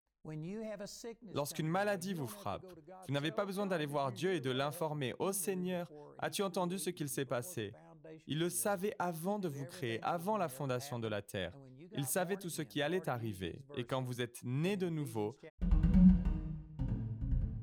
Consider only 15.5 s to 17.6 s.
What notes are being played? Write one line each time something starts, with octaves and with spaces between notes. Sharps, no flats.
E3
D#3
E3
F#3
E3
D#3
C3
A2
C3
C3
A2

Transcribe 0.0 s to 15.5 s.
Lorsqu'une maladie vous frappe, vous n'avez pas besoin d'aller voir Dieu et de l'informer. Ô Seigneur, as-tu entendu ce qu'il s'est passé? Il le savait avant de vous créer, avant la fondation de la terre. Il savait tout ce qui allait arriver. Et quand vous êtes né de nouveau,